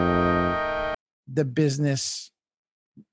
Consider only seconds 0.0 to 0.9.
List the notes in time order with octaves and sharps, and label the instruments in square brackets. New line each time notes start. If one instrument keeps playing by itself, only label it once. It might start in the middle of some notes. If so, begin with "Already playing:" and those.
Already playing: [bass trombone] F2 [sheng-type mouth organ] A3 D#4 A#4 D#5 G5